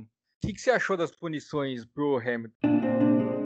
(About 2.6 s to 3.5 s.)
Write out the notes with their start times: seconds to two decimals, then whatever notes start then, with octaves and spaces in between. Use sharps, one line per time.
2.64 A#2 D4
2.82 A#2 C4
3.00 C3 D4
3.19 G#3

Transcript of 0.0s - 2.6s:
O que, que você achou das punições pro Hamilton?